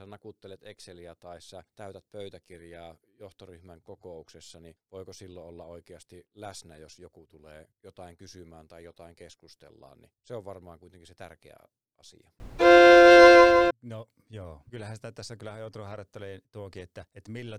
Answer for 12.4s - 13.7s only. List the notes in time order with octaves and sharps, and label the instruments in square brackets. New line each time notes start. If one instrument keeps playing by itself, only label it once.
[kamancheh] F4 C5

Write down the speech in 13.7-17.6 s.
No joo, kyllähän sitä tässä kyllä joutunut harjoittelemaan tuokin, että, että millä